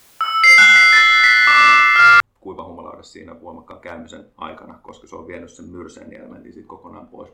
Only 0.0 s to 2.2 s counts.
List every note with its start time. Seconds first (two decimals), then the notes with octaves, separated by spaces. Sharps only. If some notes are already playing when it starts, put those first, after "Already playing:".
0.21 E6
0.44 C7
0.58 F#6
0.76 B6
0.93 A6
1.24 B6
1.47 D6
1.96 F6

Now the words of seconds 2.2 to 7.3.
kuivahumaloida siinä voimakkaan käymisen aikana, koska se on vienyt sen myrseen elementin siitä kokonaan pois.